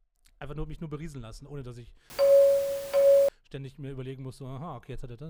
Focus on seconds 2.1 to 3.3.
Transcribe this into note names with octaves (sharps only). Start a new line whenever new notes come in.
C#5
C#5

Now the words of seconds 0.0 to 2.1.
einfach nur mich nur berieseln lassen, ohne dass ich